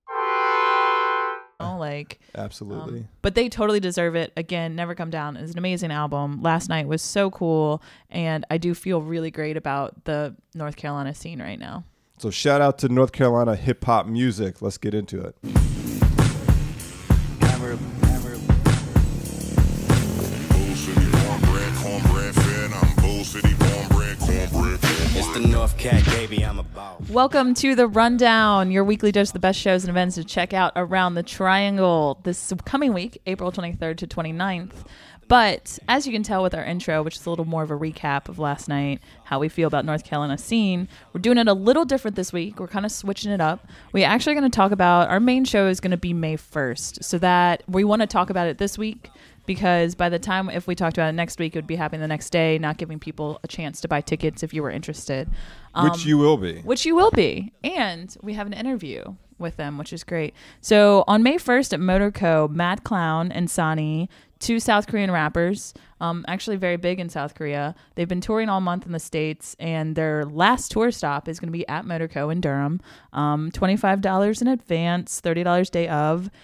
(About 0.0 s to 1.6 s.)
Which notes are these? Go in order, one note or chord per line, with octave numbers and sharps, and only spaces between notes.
F#4 G4 A4 B4 G5 C6